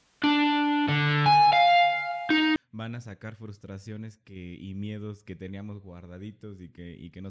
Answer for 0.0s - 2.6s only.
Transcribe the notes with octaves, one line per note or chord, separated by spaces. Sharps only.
D4
D3
G#5
F5
D#4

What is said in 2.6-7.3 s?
van a sacar frustraciones que, y miedos que teníamos guardaditos y que, y que no